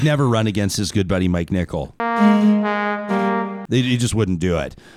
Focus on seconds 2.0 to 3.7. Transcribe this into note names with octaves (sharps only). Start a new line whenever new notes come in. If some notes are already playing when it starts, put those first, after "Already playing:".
Already playing: A#3
G#3
G#3
G3 A#3